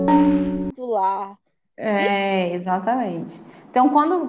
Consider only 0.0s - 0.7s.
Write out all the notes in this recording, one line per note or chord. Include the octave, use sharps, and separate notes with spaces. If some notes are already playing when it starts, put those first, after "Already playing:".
Already playing: F#3 C#4 F#4 A4
D4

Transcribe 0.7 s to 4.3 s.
do lar. É, exatamente. Então, quando,